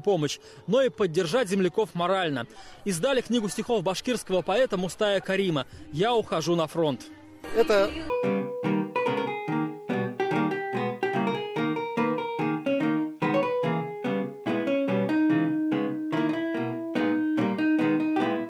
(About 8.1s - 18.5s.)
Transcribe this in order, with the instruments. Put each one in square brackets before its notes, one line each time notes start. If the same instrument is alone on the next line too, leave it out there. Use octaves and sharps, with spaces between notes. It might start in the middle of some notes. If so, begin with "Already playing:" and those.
Already playing: [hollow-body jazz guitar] B4
C#3 G3 B3
D#3 G3 A#3
B4
C#3 G#3 B3 A#4
A#4
G#4
D#3 A#3
B2 G3 B3
G4
D#3 G3 A#3 G#4
G4
B2 G#3 B3
G4
C#3 G3 A#3 E4
A#4
G#4
D#3 A#3 A#4
A#4
D#3 A#3 B4
A#4
D#3 A#3 G#4
C#4
D#3 A#3 D#4
D#3 G#3 B3 B4
C#5
B4
C#3 E3 A#3 G#4
C#3 G3 B3
A#2 G#3 B3 E4
C#4
B2 G3 B3 C#4
D#4
C#3 E3 G#3
C#3 G#3 B3
D#3 A#3 E4
D#4
E4
B2 A#3
A#2 G#3 B3 D#4
A#2 G3 A#3 C#4
D#4
D#3 G#3 B3 D#4
D#4
G4
A#2 G#3 B3 E4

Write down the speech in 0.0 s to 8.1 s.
помощь, но и поддержать земляков морально. Издали книгу стихов башкирского поэта Мустая Карима «Я ухожу на фронт». Это